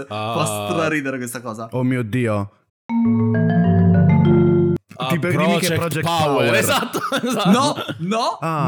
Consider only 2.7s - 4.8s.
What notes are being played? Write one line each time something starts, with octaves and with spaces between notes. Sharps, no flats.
A#3
A2
A2
E3
F3
G2
F3
D3
A3
F4